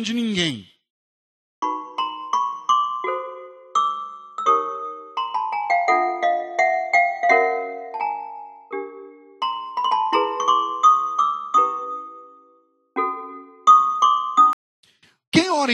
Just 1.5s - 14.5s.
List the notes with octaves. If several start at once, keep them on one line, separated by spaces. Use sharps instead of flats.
D#4 F#4 B4 B5 C#6
A#5 C6
B5 C#6
C6 D6
F#4 A4 C5
D6 E6
E6
D#4 G4 A#4 C#5 C#6 D#6
A#5 C6
A5 B5
G#5 A#5
F5 G5
D4 F4 A4 E5 F#5
D#5 F5
E5 F#5
F5 G5
F5
C#4 F#4 A#4 C#5 E5 F#5
A5
G#5 A#5
D4 G4 A#4
A#5 C6
B5
C6
A5 B5
E4 G#4 B4 A#5 C6
C#6
C6 D6
C#6 D#6
D6 E6
C#4 E4 G4 B4 C#6 D#6
C#4 F#4 A4
C#6 D#6
C6 D6
C#4 E4 D#6